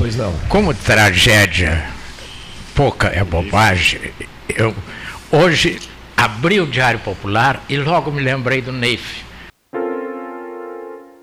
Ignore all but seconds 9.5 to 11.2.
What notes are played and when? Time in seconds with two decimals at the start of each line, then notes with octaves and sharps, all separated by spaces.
9.73 C4 C#4 F4 A4 A#4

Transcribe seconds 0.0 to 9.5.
Pois não. Como tragédia pouca é bobagem, eu hoje abri o Diário Popular e logo me lembrei do Neif,